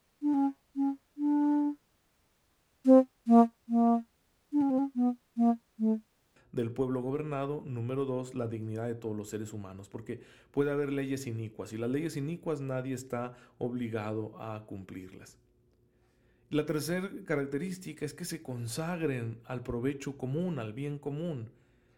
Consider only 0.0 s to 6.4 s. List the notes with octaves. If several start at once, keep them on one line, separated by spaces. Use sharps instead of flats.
D4
C#4
C#4
D4
C4
A#3
A#3
D4
C#4
C4
C#4
B3
A#3
A3